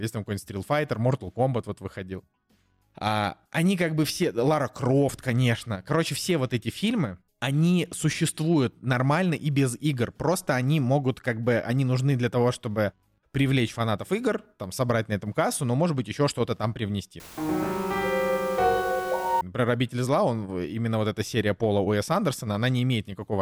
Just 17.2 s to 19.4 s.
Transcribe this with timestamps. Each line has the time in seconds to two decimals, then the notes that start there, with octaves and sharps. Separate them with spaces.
17.38 D#3
17.49 F#3
17.62 G3
17.90 G4
18.04 C5
18.31 C5
18.58 F#4 A#4
18.76 C5
18.94 C5
19.13 A#5